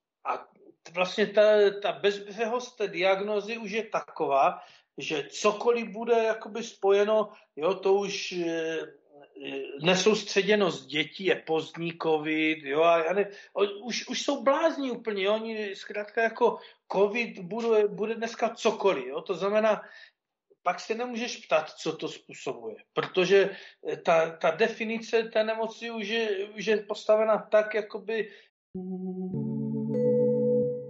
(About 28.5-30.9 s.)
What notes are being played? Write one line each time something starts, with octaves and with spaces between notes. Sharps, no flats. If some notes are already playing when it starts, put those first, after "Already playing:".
F#3
C#3 A3
B4